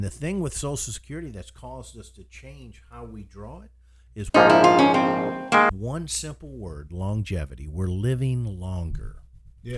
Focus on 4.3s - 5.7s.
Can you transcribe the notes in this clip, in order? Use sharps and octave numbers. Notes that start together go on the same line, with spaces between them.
A#1 G#2 F3 A#3 D#4
E4
F4
C#4
C4
D#3 G#3 A#3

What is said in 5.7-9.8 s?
one simple word longevity. We're living longer. Yeah,